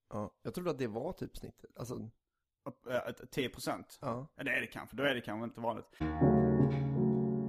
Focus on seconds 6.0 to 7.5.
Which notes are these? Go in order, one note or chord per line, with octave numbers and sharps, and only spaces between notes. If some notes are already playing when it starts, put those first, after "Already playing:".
Already playing: D#2
C#3 F#3 A3 C#4
C#3
F#3 A3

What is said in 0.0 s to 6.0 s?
Ja, jag trodde att det var typ snittet. Alltså, Upp, eh, 10 procent? Ja. Det är det kanske, då är det kanske inte vanligt.